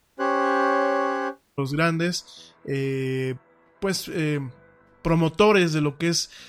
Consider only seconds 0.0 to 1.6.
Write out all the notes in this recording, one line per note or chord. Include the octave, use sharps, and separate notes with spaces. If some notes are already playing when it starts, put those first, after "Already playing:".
C#4 G4 C5 C#5 F#6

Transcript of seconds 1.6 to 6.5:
los grandes, eh, pues, eh, promotores de lo que es